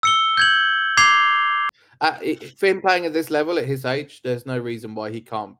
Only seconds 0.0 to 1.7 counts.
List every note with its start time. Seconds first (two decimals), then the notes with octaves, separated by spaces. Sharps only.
0.03 E6 C#7 G7
0.37 G6 G#6 F#7
0.97 D6 G#6 C7 F7 G7